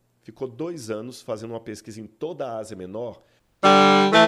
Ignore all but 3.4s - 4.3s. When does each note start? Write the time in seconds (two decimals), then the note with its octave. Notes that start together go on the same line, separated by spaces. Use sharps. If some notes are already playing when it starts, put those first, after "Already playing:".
3.63 D3 G3
4.11 E3 A3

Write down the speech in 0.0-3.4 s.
ficou dois anos fazendo uma pesquisa em toda a Ásia Menor